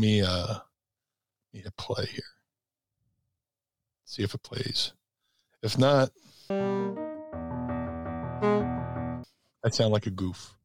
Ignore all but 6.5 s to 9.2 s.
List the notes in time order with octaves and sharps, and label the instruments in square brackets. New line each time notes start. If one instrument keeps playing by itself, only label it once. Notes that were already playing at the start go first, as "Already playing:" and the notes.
Already playing: [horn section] G3
[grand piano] B2
A#3
D#4
D#4
E2
B2
E2
E2
E2
B2
[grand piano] B2 [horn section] G#3
[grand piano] E2
B2
E2